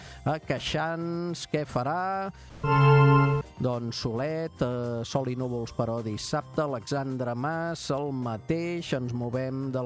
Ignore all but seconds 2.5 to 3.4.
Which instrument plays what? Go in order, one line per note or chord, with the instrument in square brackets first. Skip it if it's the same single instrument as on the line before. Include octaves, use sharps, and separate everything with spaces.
[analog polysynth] C#3 A4 C6 F6 E7